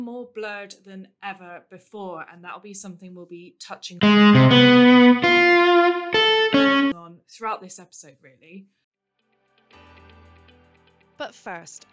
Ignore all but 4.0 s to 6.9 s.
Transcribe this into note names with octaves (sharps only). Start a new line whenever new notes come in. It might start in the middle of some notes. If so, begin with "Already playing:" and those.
G#3
C3
B3
F4
A4
C#4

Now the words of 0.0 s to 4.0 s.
more blurred than ever before, and that'll be something we'll be touching